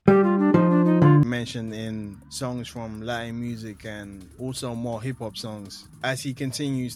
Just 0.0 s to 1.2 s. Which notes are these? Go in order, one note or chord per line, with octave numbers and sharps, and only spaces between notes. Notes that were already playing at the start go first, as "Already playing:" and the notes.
G3 G4
F4
D4
F3 D#4
D4
D#4
D3 F4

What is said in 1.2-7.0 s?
mentioned in songs from Latin music and also more hip hop songs as he continues